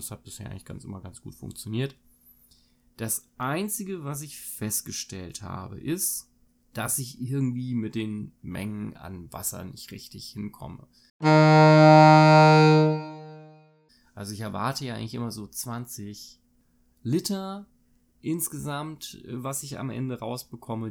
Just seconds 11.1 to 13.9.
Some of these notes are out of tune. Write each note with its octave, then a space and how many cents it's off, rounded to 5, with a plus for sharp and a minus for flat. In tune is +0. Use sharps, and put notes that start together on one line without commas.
D#3 -10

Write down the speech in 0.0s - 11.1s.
Das hat bisher eigentlich ganz immer ganz gut funktioniert. Das einzige, was ich festgestellt habe, ist, dass ich irgendwie mit den Mengen an Wasser nicht richtig hinkomme.